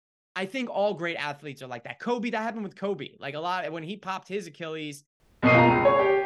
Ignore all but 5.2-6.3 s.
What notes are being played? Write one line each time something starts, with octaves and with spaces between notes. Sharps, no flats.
F#1 B2 D#5 C7 D#7
F4 A#5
C#2
C#5
G4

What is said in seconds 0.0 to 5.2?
I think all great athletes are like that. Kobe, that happened with Kobe. Like a lot when he popped his Achilles,